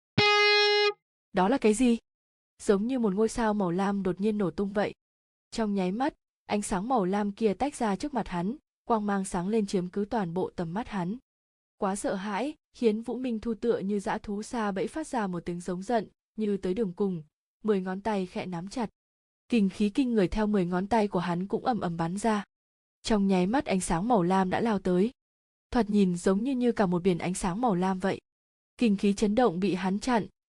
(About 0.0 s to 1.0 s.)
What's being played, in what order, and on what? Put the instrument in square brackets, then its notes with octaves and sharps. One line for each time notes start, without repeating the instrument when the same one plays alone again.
[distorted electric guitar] G#4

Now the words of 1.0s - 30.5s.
Đó là cái gì? Giống như một ngôi sao màu lam đột nhiên nổ tung vậy. Trong nháy mắt, ánh sáng màu lam kia tách ra trước mặt hắn, quang mang sáng lên chiếm cứ toàn bộ tầm mắt hắn. Quá sợ hãi, khiến vũ minh thu tựa như dã thú xa bẫy phát ra một tiếng giống giận, như tới đường cùng. Mười ngón tay khẽ nắm chặt. Kinh khí kinh người theo mười ngón tay của hắn cũng ầm ầm bắn ra trong nháy mắt ánh sáng màu lam đã lao tới. Thoạt nhìn giống như như cả một biển ánh sáng màu lam vậy. Kinh khí chấn động bị hắn chặn,